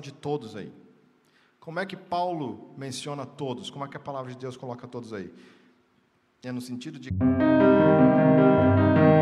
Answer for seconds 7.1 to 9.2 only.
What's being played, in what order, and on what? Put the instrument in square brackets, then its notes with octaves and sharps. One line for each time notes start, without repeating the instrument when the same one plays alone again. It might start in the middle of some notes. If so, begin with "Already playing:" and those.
Already playing: [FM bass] F#2
[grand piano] C3
D#4
G3
D#3
C3
D#3
G3
[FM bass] G2 [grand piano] C3
[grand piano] D#4
D#3